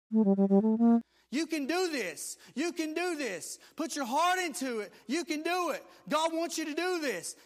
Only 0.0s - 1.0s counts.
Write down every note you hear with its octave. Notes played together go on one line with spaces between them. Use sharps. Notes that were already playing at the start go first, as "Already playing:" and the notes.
A3
G3
G3
G3
A3
A#3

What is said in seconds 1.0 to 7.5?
You can do this. You can do this. Put your heart into it. You can do it. God wants you to do this.